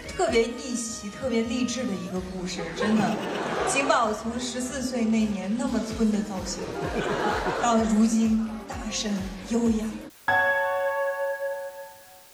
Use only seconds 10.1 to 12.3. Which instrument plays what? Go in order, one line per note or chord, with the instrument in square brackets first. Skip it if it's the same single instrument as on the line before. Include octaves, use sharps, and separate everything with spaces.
[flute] C#5 [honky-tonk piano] F#5 A5 G#6